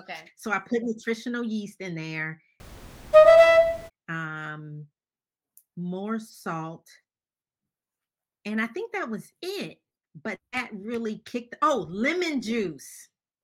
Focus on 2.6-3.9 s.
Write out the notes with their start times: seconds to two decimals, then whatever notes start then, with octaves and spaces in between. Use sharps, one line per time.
3.14 D#5
3.26 E5
3.38 E5